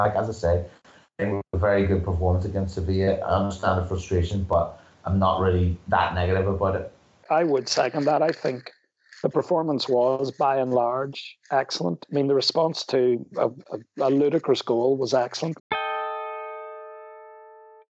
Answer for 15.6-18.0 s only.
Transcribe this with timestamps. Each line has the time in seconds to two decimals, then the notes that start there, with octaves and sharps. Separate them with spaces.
15.72 A4 D#5 G5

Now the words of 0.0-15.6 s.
Like as I said, it was a very good performance against Sevilla. I understand the frustration, but I'm not really that negative about it. I would second that. I think the performance was by and large excellent. I mean, the response to a, a, a, ludicrous goal was excellent.